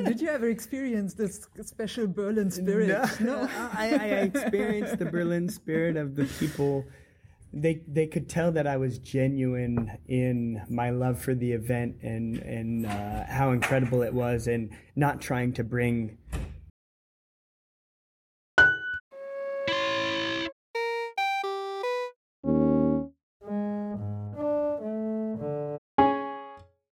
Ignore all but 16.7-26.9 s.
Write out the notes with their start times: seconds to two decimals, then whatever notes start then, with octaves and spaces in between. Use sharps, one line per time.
18.58 F#6
19.17 C#5
19.68 E4 C6
20.75 A#4
21.18 G5
21.43 G4
21.83 B4
22.45 D#2 C#4
23.44 G#3
23.98 G#2
24.36 D4
24.81 A3
25.38 D3
25.98 C#4 G#4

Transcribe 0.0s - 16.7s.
did you ever experience this special Berlin spirit? No, I, I experienced the Berlin spirit of the people. They they could tell that I was genuine in my love for the event and and uh, how incredible it was, and not trying to bring